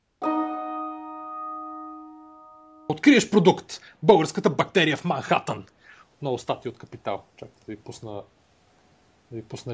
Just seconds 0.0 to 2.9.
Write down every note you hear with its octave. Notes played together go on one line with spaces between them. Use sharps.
D#4 D#5 F#5